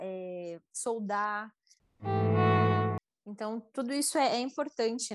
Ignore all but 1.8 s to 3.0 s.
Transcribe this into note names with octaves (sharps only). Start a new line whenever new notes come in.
G#2 E3 A3 G4
F#4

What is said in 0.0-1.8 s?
é, soldar.